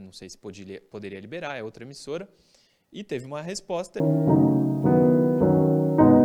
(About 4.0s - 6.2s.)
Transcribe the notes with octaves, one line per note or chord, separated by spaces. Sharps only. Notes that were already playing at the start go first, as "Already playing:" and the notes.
Already playing: D#3 C#4 E4
C#3 F#3 A3 D#4
D#3 F#3 B3 E4
D#3 F#3 C#4
B2 G#3 B3 D#4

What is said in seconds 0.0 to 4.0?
Não sei se poderia, poderia liberar, é outra emissora. E teve uma resposta.